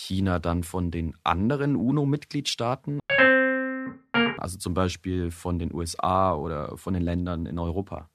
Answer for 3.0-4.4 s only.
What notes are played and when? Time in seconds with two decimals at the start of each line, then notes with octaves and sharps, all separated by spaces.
3.10 C#5
3.18 C4 C5
4.14 A#3 A#4